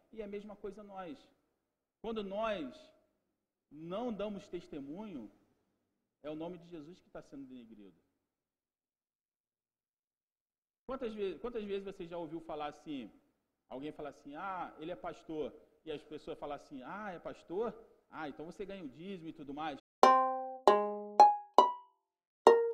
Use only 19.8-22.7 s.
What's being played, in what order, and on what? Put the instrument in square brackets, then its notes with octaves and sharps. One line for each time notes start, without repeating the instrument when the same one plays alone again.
[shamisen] C4
G#3
G#5
B5
A#4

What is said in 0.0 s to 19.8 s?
E é a mesma coisa nós. Quando nós não damos testemunho, é o nome de Jesus que está sendo denegrido. Quantas vezes, quantas vezes você já ouviu falar assim, alguém falar assim, ah, ele é pastor, e as pessoas falam assim, ah, é pastor? Ah, então você ganha o dízimo e tudo mais.